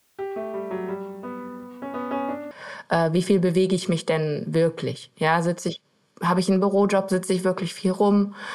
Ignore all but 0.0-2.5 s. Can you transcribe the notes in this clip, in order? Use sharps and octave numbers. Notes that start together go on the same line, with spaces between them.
G4
A3
G3
F#3
G3
B3
C#4
B3
C#4
D4